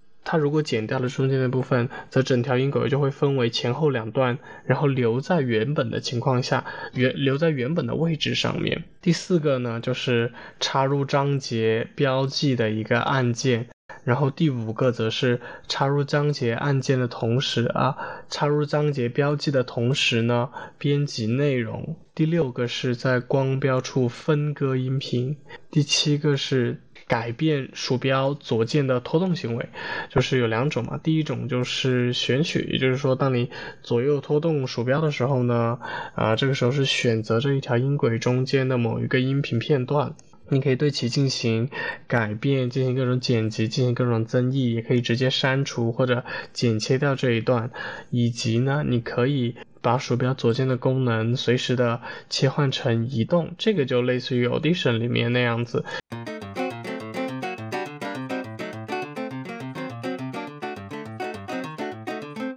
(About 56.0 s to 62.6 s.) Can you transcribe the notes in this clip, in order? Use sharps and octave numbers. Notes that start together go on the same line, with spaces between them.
A#2
A3 D#4
G2
F#3 C4 F#4
A#2
F#3 A3 C4
A2
F#3 A3 C4
C3
F#3 A#3 F#4
A2
G3 D4 F#4
D3
G3 A#3 D4
C3
G3 C4 D#4 F#4
A2
F#3 A3 D#4
A2
A3 D4 F#4
D3
A3 C4
C3
F#3 A#3
C3
D#3 F#3 C4
A#2
F#3 C4 F#4
C3
F#3 A#3 D4
D3
A3 D4 F#4
G2
D3 A3
A2
A3 C4 D#4 F#4
G2
F#3 C4 D#4 F#4
D#3
A3 D4 F#4
A2
A3 D#4 F#4
D3
A3 C4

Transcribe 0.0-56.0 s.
它如果剪掉了中间的部分，则整条音轨就会分为前后两段，然后留在原本的情况下，原留在原本的位置上面。第四个呢，就是插入章节标记的一个按键，然后第五个则是插入章节按键的同时啊，插入章节标记的同时呢，编辑内容。第六个是在光标处分割音频。第七个是。改变鼠标左键的拖动行为，就是有两种嘛。第一种就是选取，也就是说，当你左右拖动鼠标的时候呢，啊，这个时候是选择这一条音轨中间的某一个音频片段，你可以对其进行改变，进行各种剪辑，进行各种增益，也可以直接删除或者剪切掉这一段，以及呢，你可以把鼠标左键的功能随时的切换成移动，这个就类似于 Audition 里面那样子，